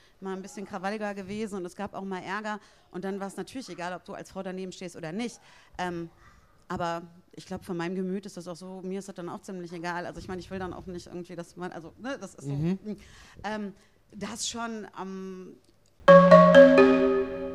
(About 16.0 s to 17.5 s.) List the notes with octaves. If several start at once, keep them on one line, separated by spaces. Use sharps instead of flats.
F3 C#5
F3 D#5
C4 C#5
C4 G4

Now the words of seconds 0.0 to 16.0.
mal ein bisschen krawalliger gewesen und es gab auch mal Ärger und dann war es natürlich egal, ob du als Frau daneben stehst oder nicht. Ähm, aber ich glaube, von meinem Gemüt ist das auch so, mir ist das dann auch ziemlich egal. Also ich meine, ich will dann auch nicht irgendwie, dass man, also ne, das ist so. Ähm, das schon ähm,